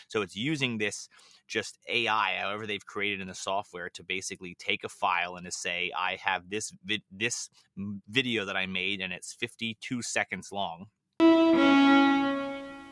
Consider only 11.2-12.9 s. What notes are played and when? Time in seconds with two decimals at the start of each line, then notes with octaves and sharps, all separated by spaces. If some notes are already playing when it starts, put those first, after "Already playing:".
Already playing: E4
11.56 C#4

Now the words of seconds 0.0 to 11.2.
So it's using this just ai however they've created in the software to basically take a file and to say i have this vid- this video that i made and it's 52 seconds long.